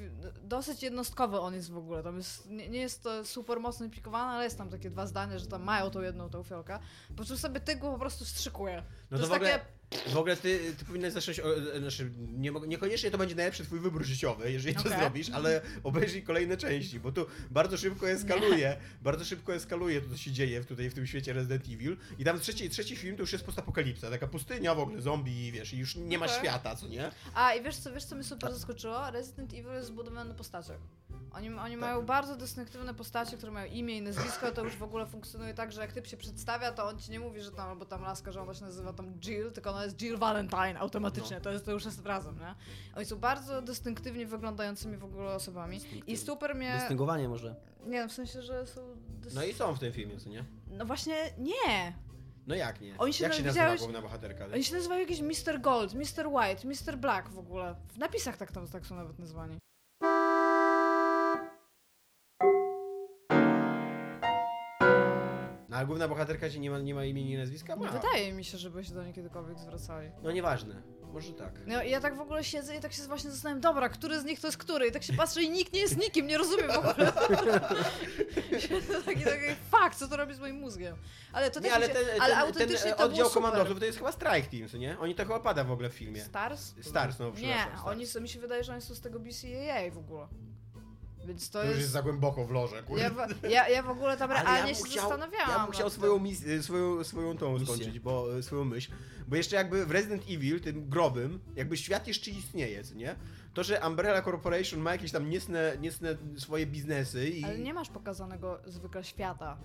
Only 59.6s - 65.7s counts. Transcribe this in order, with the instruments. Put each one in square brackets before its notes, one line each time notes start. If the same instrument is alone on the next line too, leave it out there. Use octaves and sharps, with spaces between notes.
[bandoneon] E4 G4
[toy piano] G4 F#5
[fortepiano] D3 D#3 F#3 A#3 C#4 D#4
F5 A#5
C2 F#3 B4 C#5 B5 F6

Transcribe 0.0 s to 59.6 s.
dosyć jednostkowy on jest w ogóle. Tam jest, nie, nie jest to super mocno implikowane, ale jest tam takie dwa zdania, że tam mają tą jedną tą fiolkę. Po czym sobie ty go po prostu wstrzykuje. No to to, jest ogóle, takie... w ogóle ty, ty powinnaś zacząć, o, e, znaczy, nie, niekoniecznie to będzie najlepszy twój wybór życiowy, jeżeli to Okej. zrobisz, ale obejrzyj kolejne części, bo tu bardzo szybko eskaluje, bardzo szybko eskaluje to, co się dzieje w- tutaj w tym świecie Resident Evil i tam trzeci, trzeci film to już jest postapokalipsa, taka pustynia w ogóle, zombie, wiesz, i już nie ma Okej. świata, co nie? A i wiesz co, wiesz co mnie super zaskoczyło? Resident Evil jest zbudowany na postaciach. Oni, Tak. oni mają bardzo dystynktywne postacie, które mają imię i nazwisko, to już w ogóle funkcjonuje tak, że jak typ się przedstawia, to on ci nie mówi, że tam, albo tam laska, że ona się nazywa tam Jill, tylko ona jest Jill Valentine automatycznie, No. to, jest, to już jest razem, nie? Oni są bardzo dystynktywnie wyglądającymi w ogóle osobami i super mnie... Dystyngowanie może. Nie no, w sensie, że są... Dys... No i są w tym filmie, co nie? No właśnie, nie! No jak nie? Oni się jak się nazywa główna bohaterka? Oni się nazywają jakiś Mr. Gold, Mr. White, Mr. Black w ogóle. W napisach tak, tam, tak są nawet nazwani.